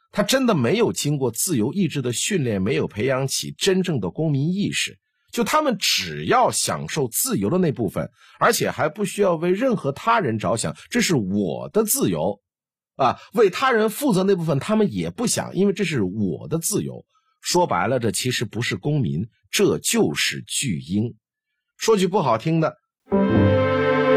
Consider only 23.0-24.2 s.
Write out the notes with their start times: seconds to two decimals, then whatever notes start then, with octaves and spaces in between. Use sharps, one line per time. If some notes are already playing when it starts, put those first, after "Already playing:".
23.11 D3 G3 C4 A4 C5
23.29 A2
23.35 G2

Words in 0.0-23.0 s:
他真的没有经过自由意志的训练，没有培养起真正的公民意识。就他们只要享受自由的那部分，而且还不需要为任何他人着想，这是我的自由，啊，为他人负责那部分他们也不想，因为这是我的自由。说白了，这其实不是公民，这就是巨婴。说句不好听的，